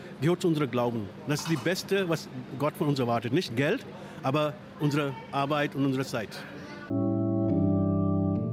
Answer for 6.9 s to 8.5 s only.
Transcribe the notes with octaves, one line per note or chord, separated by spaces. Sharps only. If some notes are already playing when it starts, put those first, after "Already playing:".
Already playing: A2 G3 C#4 E4
G2 E3 G3 D4
A#2 A3